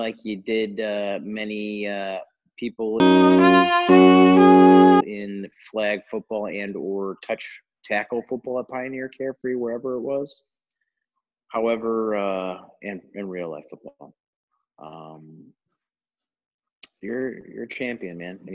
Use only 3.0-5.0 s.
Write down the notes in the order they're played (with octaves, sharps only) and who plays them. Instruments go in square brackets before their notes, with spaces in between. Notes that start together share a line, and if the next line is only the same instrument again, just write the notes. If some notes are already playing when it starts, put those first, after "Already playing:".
Already playing: [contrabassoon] F#2 [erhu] D#4
[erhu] F4
[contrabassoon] F#2 [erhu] F#4
[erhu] G#4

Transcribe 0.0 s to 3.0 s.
like you did uh, many uh, people